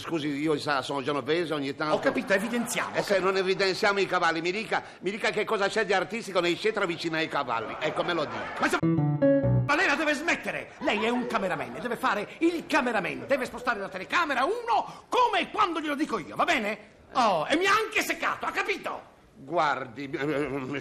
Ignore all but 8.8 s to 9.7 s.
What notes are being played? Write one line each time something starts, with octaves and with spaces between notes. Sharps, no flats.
E3
D3
C#4
B1